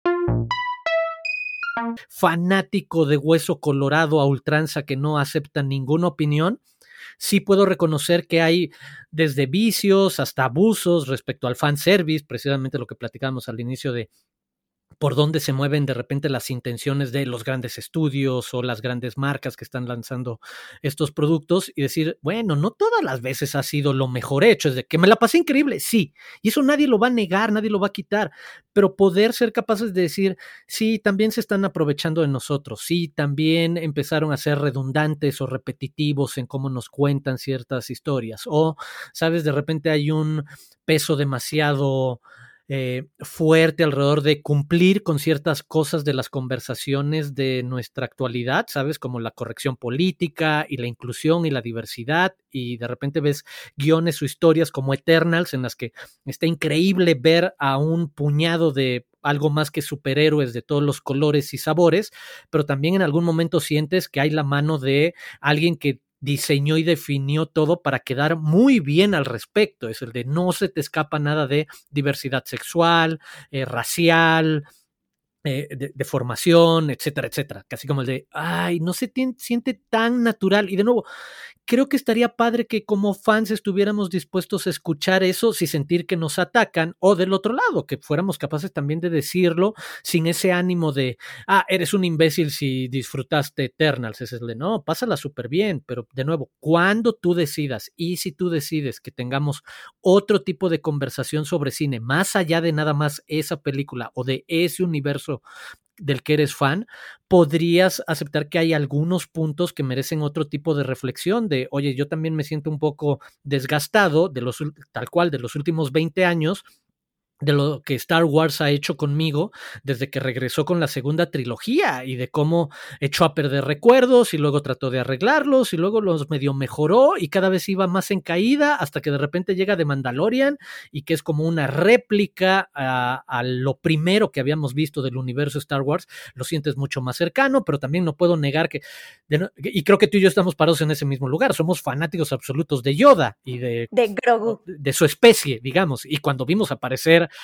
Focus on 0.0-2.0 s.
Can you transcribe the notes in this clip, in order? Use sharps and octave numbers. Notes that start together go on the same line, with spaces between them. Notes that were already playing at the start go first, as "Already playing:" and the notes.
F4
A#1
B5
E5
D#7
F6
A#3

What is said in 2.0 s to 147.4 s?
fanático de hueso colorado a ultranza que no acepta ninguna opinión, sí puedo reconocer que hay desde vicios hasta abusos respecto al fanservice, precisamente lo que platicábamos al inicio de por dónde se mueven de repente las intenciones de los grandes estudios o las grandes marcas que están lanzando estos productos y decir, bueno, no todas las veces ha sido lo mejor hecho, es de que me la pasé increíble, sí, y eso nadie lo va a negar, nadie lo va a quitar, pero poder ser capaces de decir, sí, también se están aprovechando de nosotros, sí, también empezaron a ser redundantes o repetitivos en cómo nos cuentan ciertas historias, o, sabes, de repente hay un peso demasiado eh, fuerte alrededor de cumplir con ciertas cosas de las conversaciones de nuestra actualidad, ¿sabes? Como la corrección política y la inclusión y la diversidad, y de repente ves guiones o historias como Eternals en las que está increíble ver a un puñado de algo más que superhéroes de todos los colores y sabores, pero también en algún momento sientes que hay la mano de alguien que diseñó y definió todo para quedar muy bien al respecto. Es el de no se te escapa nada de diversidad sexual, eh, racial, eh, de, formación, etcétera, etcétera. Casi como el de, ay, no se siente tan natural. Y de nuevo, creo que estaría padre que como fans estuviéramos dispuestos a escuchar eso sin sentir que nos atacan o del otro lado, que fuéramos capaces también de decirlo sin ese ánimo de, ah, eres un imbécil si disfrutaste Eternals, es el de, no, pásala súper bien, pero de nuevo, cuando tú decidas y si tú decides que tengamos otro tipo de conversación sobre cine, más allá de nada más esa película o de ese universo del que eres fan, podrías aceptar que hay algunos puntos que merecen otro tipo de reflexión de, oye, yo también me siento un poco desgastado de los tal cual de los últimos 20 años de lo que Star Wars ha hecho conmigo desde que regresó con la segunda trilogía y de cómo echó a perder recuerdos y luego trató de arreglarlos y luego los medio mejoró y cada vez iba más en caída hasta que de repente llega de Mandalorian y que es como una réplica a, lo primero que habíamos visto del universo Star Wars, lo sientes mucho más cercano, pero también no puedo negar que, y creo que tú y yo estamos parados en ese mismo lugar, somos fanáticos absolutos de Yoda y de, de Grogu, de su especie, digamos, y cuando vimos aparecer